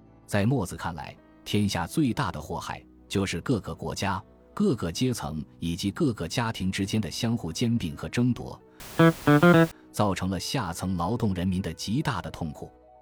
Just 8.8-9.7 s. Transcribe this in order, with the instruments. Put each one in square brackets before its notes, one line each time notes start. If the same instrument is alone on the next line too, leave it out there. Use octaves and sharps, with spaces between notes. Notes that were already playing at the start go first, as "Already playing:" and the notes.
[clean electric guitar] E3
D3
F3
E3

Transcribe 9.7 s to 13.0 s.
造成了下层劳动人民的极大的痛苦。